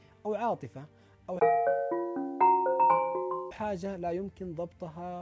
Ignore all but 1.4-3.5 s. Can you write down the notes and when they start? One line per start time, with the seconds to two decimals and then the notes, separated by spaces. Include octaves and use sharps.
1.41 A#4 F5 G#5
1.67 C#5
1.91 F4
2.16 C#4
2.41 F#4 F#5 A#5
2.66 C5
2.80 A#5
2.90 C5 G#5 C6
3.15 F#4
3.31 C6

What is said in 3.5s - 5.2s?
حاجة لا يمكن ضبطها